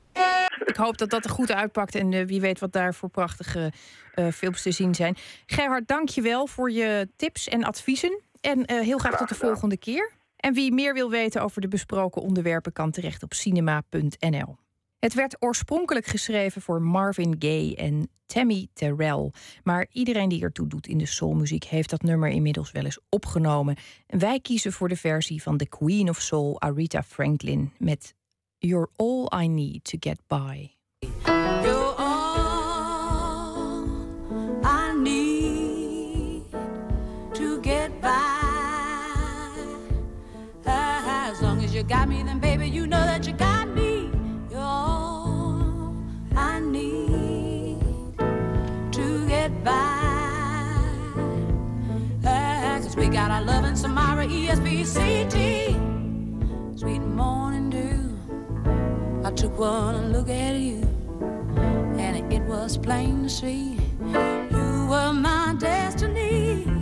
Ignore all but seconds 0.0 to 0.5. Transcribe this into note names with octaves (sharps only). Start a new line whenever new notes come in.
F#4